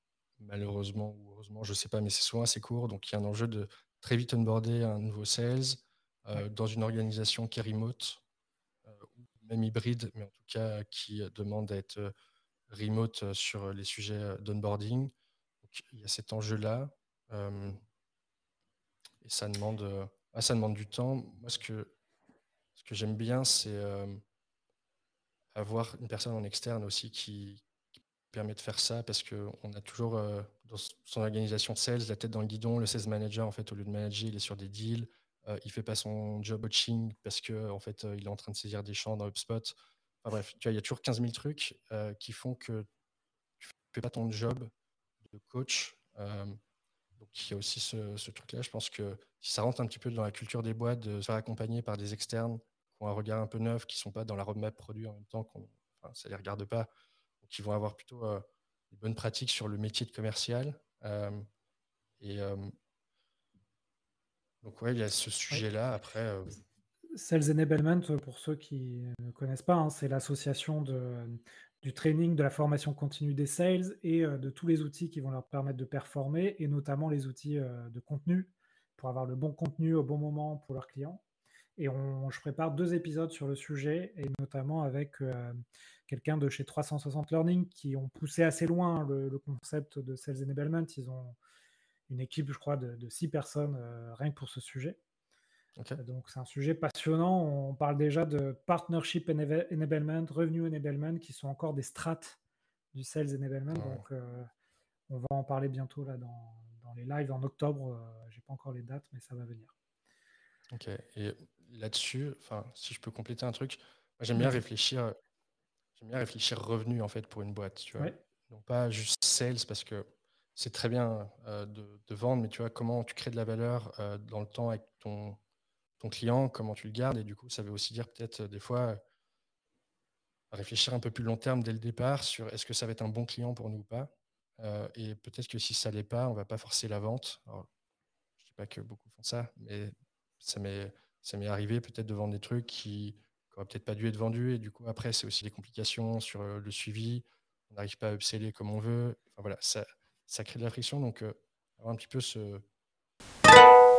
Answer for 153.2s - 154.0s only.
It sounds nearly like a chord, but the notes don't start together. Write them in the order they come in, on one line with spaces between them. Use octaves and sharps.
D#5 A5 B4 F#5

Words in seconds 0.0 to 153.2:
malheureusement ou heureusement, je ne sais pas, mais c'est souvent assez court. Donc il y a un enjeu de très vite onboarder un nouveau sales euh, dans une organisation qui est remote, ou même hybride, mais en tout cas qui demande d'être euh, remote sur les sujets d'onboarding. Il y a cet enjeu-là. et ça demande, ah, ça demande du temps. Moi, ce que, ce que j'aime bien, c'est avoir une personne en externe aussi qui, permet de faire ça parce qu'on a toujours euh, dans son organisation de sales la tête dans le guidon. Le sales manager, en fait, au lieu de manager, il est sur des deals. Euh, il fait pas son job watching parce que en fait, euh, il est en train de saisir des champs dans HubSpot. Enfin bref, tu il y a toujours 15 000 trucs qui font que tu fais pas ton job de coach. donc il y a aussi ce, truc-là. Je pense que si ça rentre un petit peu dans la culture des boîtes, de se faire accompagner par des externes qui ont un regard un peu neuf, qui sont pas dans la roadmap produit en même temps, qu'on, enfin, ça les regarde pas qui vont avoir plutôt euh, des bonnes pratiques sur le métier de commercial. Euh, et euh, donc, ouais, il y a ce sujet-là. Après. Sales Enablement, pour ceux qui ne connaissent pas, hein, c'est l'association du training, de la formation continue des sales et de tous les outils qui vont leur permettre de performer, et notamment les outils de contenu pour avoir le bon contenu au bon moment pour leurs clients. Et je prépare deux épisodes sur le sujet, et notamment avec euh, quelqu'un de chez 360 Learning qui ont poussé assez loin le, concept de Sales Enablement. Ils ont une équipe, je crois, de, six personnes euh, rien que pour ce sujet. Donc c'est un sujet passionnant. On parle déjà de Partnership Enablement, Revenue Enablement, qui sont encore des strates du Sales Enablement. Donc euh, on va en parler bientôt là dans, dans les lives en octobre. J'ai pas encore les dates, mais ça va venir. Ok. Et là-dessus, enfin, si je peux compléter un truc, j'aime bien réfléchir, j'aime bien réfléchir revenu en fait pour une boîte, tu vois. Non pas juste sales parce que c'est très bien euh, de, vendre, mais tu vois comment tu crées de la valeur euh, dans le temps avec ton, ton client, comment tu le gardes, et du coup ça veut aussi dire peut-être euh, des fois réfléchir un peu plus long terme dès le départ sur est-ce que ça va être un bon client pour nous ou pas. et peut-être que si ça l'est pas, on va pas forcer la vente. Alors, je dis pas que beaucoup font ça, mais ça m'est arrivé peut-être de vendre des trucs qui n'auraient peut-être pas dû être vendus. Et du coup, après, c'est aussi des complications sur euh, le suivi. On n'arrive pas à upseller comme on veut. Enfin, voilà, ça, ça crée de la friction. Donc, euh, avoir un petit peu ce,